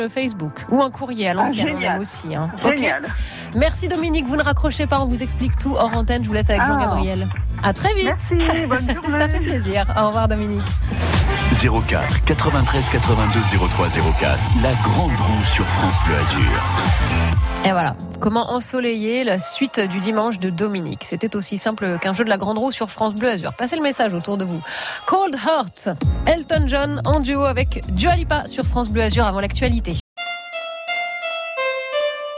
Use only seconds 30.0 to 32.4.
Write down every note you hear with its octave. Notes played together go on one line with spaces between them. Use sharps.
F5
E5
F5
E5
C5
D5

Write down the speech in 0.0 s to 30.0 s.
Facebook ou un courrier à l'ancienne, Ah, on génial. aime aussi. hein. Génial. Merci Dominique, vous ne raccrochez pas, on vous explique tout hors antenne. Je vous laisse avec Ah. Jean-Gabriel. À très vite. Merci, bonne journée. Ça fait plaisir. Au revoir Dominique. 04 93 82 03 04. La grande roue sur France Bleu Azur. Et voilà, comment ensoleiller la suite du dimanche de Dominique? C'était aussi simple qu'un jeu de la grande roue sur France Bleu Azur. Passez le message autour de vous. Cold Heart, Elton John en duo avec Dua Lipa sur France Bleu Azur avant l'actualité